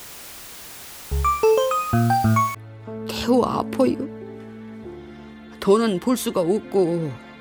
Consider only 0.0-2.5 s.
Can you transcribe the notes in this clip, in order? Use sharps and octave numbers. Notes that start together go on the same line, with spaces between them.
C#2
D6
A4
C5
D#6
A#2
G5
A2
C#6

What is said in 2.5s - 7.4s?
매우 아파요. 돈은 볼 수가 없고